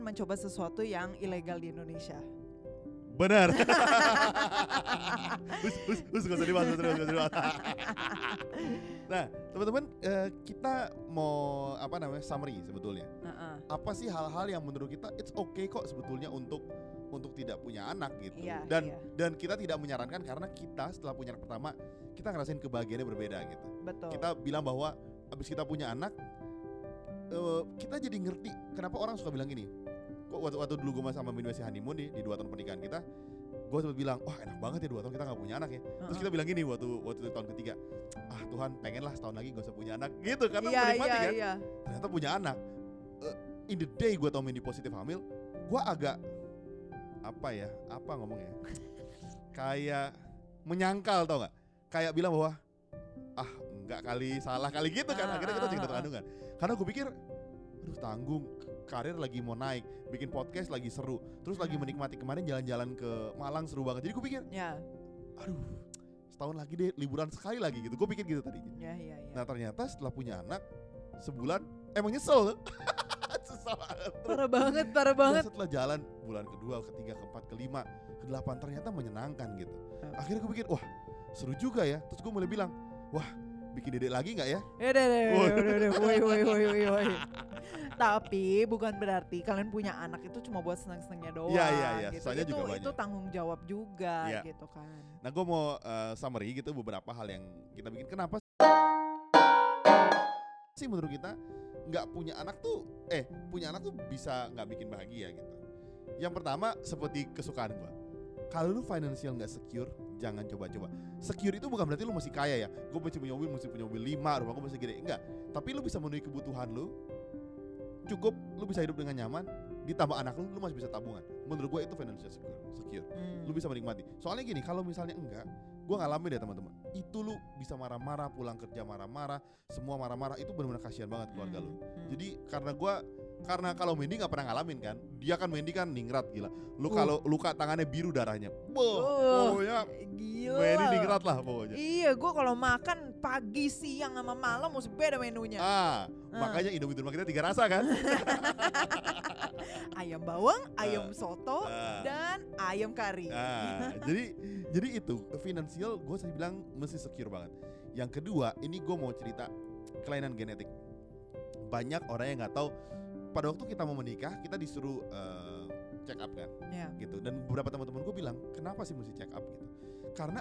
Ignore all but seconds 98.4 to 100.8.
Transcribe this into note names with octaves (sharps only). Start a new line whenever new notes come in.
D#4 D#5 G5
C#4 A#4 B4 G5
D#3 F#3 G#3 D4 G5
G#5